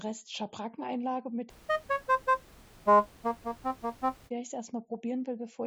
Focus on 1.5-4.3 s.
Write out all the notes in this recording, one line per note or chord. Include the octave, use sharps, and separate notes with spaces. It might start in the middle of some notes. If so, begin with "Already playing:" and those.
D#5
C#5
C5
C5
G#3
A#3
A#3
C4
A#3
C4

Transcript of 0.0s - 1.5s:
Rest Schabrackeneinlage, mit